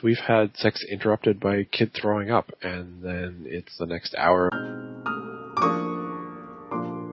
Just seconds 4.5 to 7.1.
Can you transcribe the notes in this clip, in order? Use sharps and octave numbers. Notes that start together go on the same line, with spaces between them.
B2 G#3 C4 D#4 F6 G6
D#6 F6
D6
F3 A#3 D4 C#6 D#6
A#2 F3 A#3 D4 C6 D6